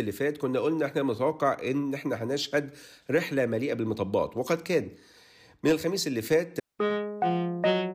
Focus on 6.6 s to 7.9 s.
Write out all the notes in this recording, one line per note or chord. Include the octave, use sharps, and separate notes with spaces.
G#3 G#4
F3 F#5
F#3 D#5